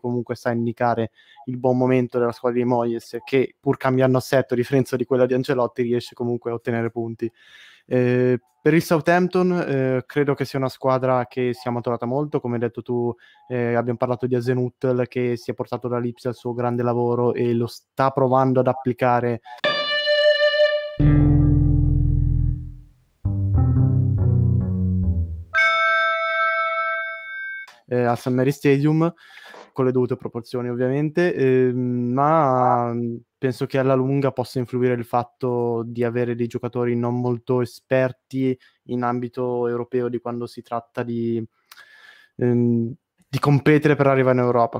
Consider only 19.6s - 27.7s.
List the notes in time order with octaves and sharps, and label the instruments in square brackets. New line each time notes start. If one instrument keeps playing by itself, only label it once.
[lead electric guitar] D5
[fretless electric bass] E1 D3
[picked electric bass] G2
E2 B2 C4
G2 C3
F#2 B2
F#2
E2
[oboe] E5 [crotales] G6 C#7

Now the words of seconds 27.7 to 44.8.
eh, al St. Mary Stadium con le dovute proporzioni ovviamente, ehm, ma penso che alla lunga possa influire il fatto di avere dei giocatori non molto esperti in ambito europeo di quando si tratta di... Ehm, di competere per arrivare in Europa.